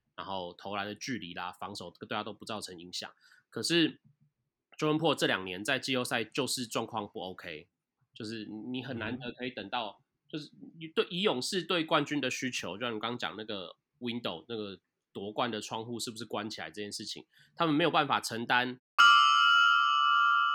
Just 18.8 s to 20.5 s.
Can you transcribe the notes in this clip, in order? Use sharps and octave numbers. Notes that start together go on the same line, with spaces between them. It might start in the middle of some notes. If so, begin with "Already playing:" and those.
D6 E6 F6 F#7